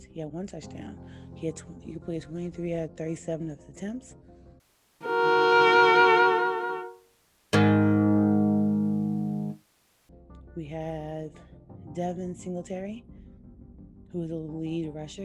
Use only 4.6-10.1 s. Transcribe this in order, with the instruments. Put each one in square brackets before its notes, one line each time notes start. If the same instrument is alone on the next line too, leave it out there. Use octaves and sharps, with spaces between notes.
[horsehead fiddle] F#4 A#4
[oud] G#2 D#3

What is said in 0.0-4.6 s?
He had one touchdown. He had tw- he completed 23 out of 37 of his attempts.